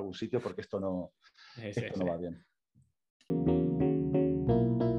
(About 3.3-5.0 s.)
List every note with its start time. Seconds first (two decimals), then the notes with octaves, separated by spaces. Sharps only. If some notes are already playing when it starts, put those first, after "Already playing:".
Already playing: E2 C#3 F#3 A#3
3.46 E2 C#3 F#3 A#3
3.80 D#2 C#3 F#3
4.13 D#2 C#3 F#3
4.47 B1 A#2 A#3 E4
4.80 A#2 A#3 E4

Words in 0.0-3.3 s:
algún sitio porque esto no, no va bien.